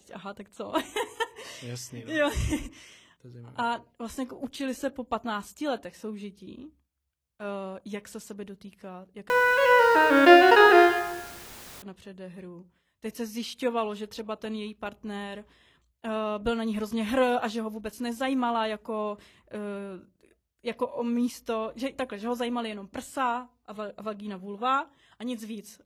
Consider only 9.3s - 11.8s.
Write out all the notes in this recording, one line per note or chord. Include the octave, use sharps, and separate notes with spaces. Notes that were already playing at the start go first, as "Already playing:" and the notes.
Already playing: B4
C#5
B4
A#4
D#4
C#4
F4
F#4
A#4
G#4
F4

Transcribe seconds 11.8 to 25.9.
napřede hru. Teď se zjišťovalo, že třeba ten její partner uh, byl na ní hrozně hr a že ho vůbec nezajímala jako, uh, jako o místo, že takhle, že ho zajímaly jenom prsa a, va, a vagína vulva a nic víc.